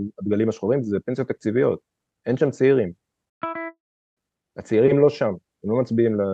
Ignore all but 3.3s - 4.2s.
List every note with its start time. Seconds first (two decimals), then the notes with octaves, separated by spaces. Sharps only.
3.43 E4
3.55 E4